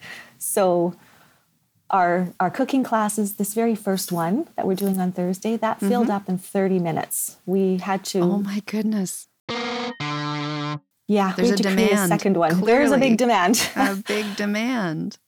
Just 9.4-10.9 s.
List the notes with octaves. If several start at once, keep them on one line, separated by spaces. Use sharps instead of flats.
A#3 B3
D3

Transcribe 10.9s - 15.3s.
Yeah, There's we had to demand, create a second one. Clearly, There's a big demand. a big demand.